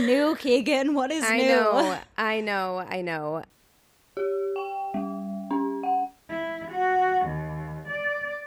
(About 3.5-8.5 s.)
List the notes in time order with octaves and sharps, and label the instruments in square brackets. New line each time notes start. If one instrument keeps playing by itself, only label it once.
[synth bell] G4
G5
G3
C#4
F#5
[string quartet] E4
F#4
D#2
D5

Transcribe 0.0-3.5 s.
new, Keegan? What is I new? know. I know. I know.